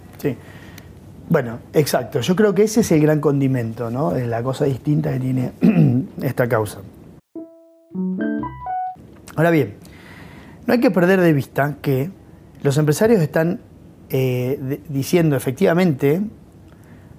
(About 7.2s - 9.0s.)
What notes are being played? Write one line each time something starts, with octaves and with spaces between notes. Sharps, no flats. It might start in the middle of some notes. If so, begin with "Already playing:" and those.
E4
F#3
A3 D4 E4 G6
C2 B5
F#5